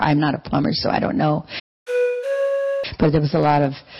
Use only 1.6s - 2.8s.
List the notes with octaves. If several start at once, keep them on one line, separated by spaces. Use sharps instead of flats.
B4
C#5